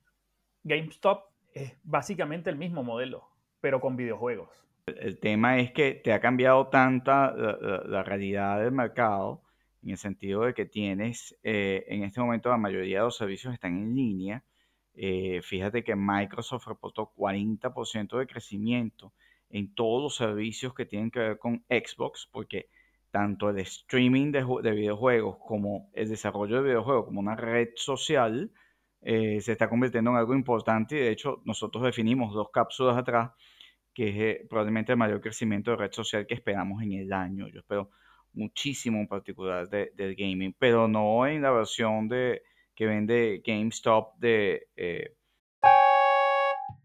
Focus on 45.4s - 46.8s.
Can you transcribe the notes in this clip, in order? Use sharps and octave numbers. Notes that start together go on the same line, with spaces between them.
C#5 G5 G#5